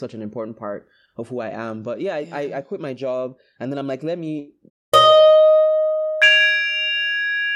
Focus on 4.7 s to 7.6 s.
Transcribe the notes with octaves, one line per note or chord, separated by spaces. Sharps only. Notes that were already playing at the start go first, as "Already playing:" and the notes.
D#5
G#6 D7 F7